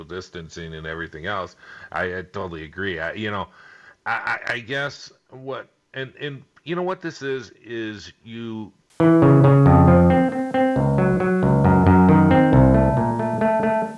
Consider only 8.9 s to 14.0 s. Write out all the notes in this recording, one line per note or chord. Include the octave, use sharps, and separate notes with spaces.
E3
C#3
C#3
F2
F3
C4
C4
C4
C#2
F#3
F#3
C#2
F#2
F#2
D#3
C4
C2
A3
A#2
A3
A3
A3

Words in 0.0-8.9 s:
distancing and everything else. I, I totally agree. I, you know, I, I guess what and and you know what this is is you